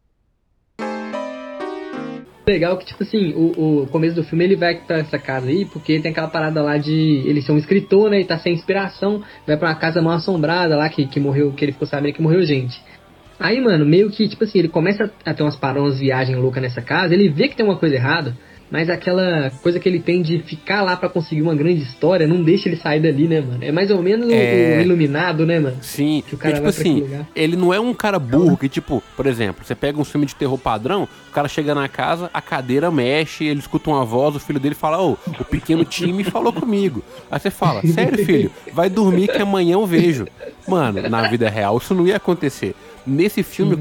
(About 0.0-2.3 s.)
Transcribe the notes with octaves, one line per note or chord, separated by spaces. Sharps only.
A3 D#4 G4 A4 C5 G#5
C4 D5 D#5 B5
D#4 F#4 G4
D#3 A#3 C4